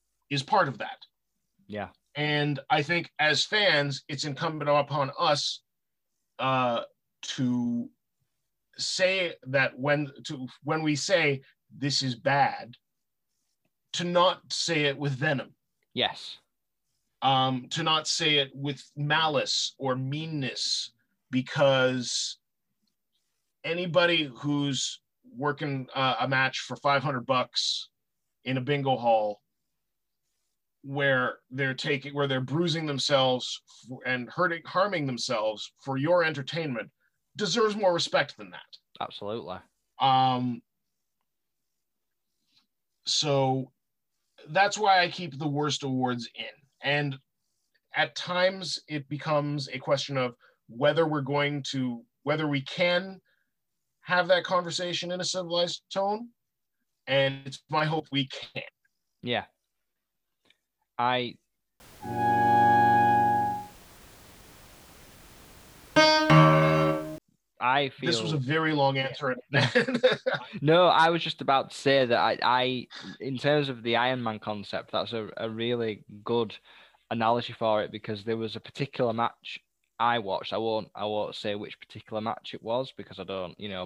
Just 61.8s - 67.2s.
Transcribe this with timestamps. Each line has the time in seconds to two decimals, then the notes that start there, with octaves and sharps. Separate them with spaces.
62.04 F#2 A#2 D4 F#5 G#5
65.96 D#4
66.30 D#2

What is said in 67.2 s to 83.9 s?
I feel This was a very long answer. No, I was just about to say that I, I in terms of the Iron Man concept, that's a, a really good analogy for it because there was a particular match I watched. I won't I won't say which particular match it was because I don't, you know,